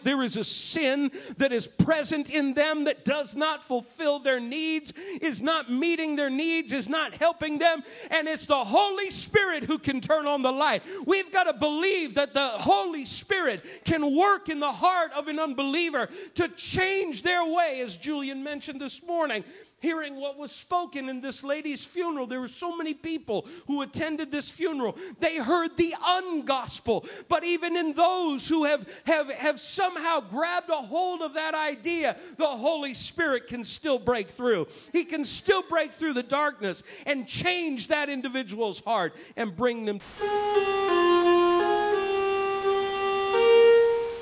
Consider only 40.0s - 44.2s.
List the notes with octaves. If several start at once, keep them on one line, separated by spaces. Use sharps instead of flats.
G#4
G4
F4
F4
G#4
G4
G4
A#4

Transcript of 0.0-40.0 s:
There is a sin that is present in them that does not fulfill their needs, is not meeting their needs, is not helping them. And it's the Holy Spirit who can turn on the light. We've got to believe that the Holy Spirit can work in the heart of an unbeliever to change their way, as Julian mentioned this morning. Hearing what was spoken in this lady's funeral, there were so many people who attended this funeral. They heard the ungospel. But even in those who have, have, have somehow grabbed a hold of that idea, the Holy Spirit can still break through. He can still break through the darkness and change that individual's heart and bring them